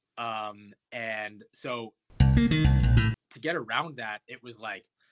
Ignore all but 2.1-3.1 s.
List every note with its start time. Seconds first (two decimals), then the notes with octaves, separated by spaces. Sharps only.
2.20 C2
2.37 A#3
2.51 D#3
2.64 C2
2.83 A#1
2.97 A2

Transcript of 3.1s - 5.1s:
to get around that, it was like